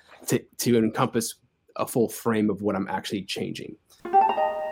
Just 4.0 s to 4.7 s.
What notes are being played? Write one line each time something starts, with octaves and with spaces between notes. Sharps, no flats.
F4
G4
A5
A#5
D#5